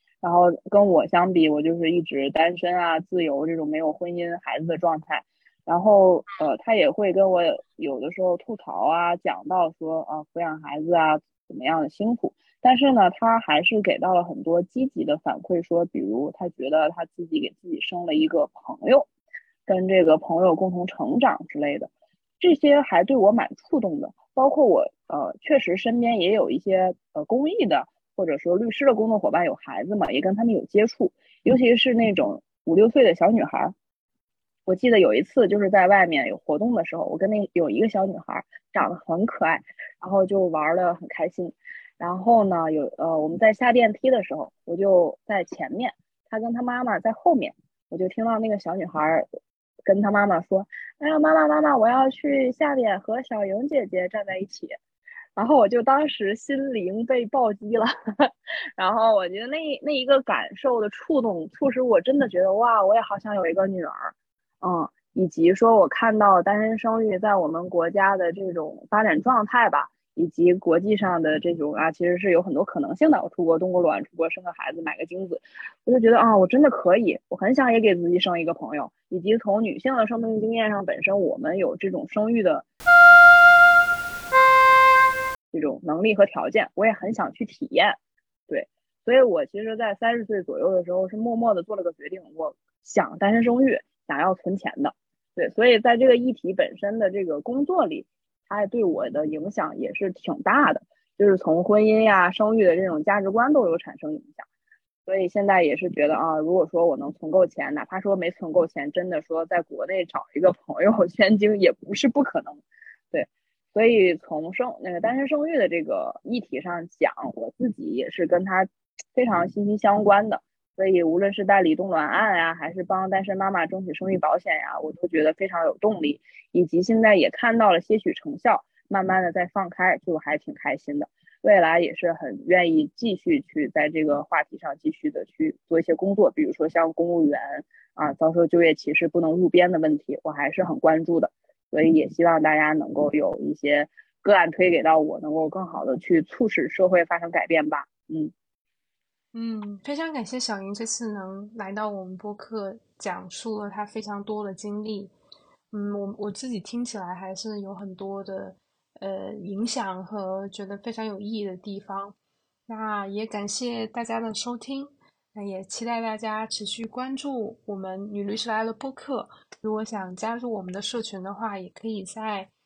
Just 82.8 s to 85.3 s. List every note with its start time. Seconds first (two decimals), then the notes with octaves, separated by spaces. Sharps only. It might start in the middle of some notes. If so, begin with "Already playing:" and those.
82.88 F5
84.34 C5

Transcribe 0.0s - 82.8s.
然后跟我相比，我就是一直单身啊，自由这种没有婚姻孩子的状态。然后呃，她也会跟我有的时候吐槽啊，讲到说啊，抚养孩子啊怎么样的辛苦。但是呢，他还是给到了很多积极的反馈，说比如他觉得他自己给自己生了一个朋友，跟这个朋友共同成长之类的，这些还对我蛮触动的。包括我呃，确实身边也有一些呃公益的。或者说律师的工作伙伴有孩子嘛，也跟他们有接触，尤其是那种五六岁的小女孩。我记得有一次就是在外面有活动的时候，我跟那有一个小女孩长得很可爱，然后就玩的很开心。然后呢，有呃我们在下电梯的时候，我就在前面，她跟她妈妈在后面，我就听到那个小女孩跟她妈妈说：“哎呀，妈妈妈妈，我要去下面和小莹姐姐站在一起。”然后我就当时心灵被暴击了，然后我觉得那那一个感受的触动，促使我真的觉得哇，我也好想有一个女儿，嗯，以及说我看到单身生育在我们国家的这种发展状态吧，以及国际上的这种啊，其实是有很多可能性的。我出国冻过卵，出国生个孩子，买个精子，我就觉得啊，我真的可以，我很想也给自己生一个朋友，以及从女性的生命经验上，本身我们有这种生育的。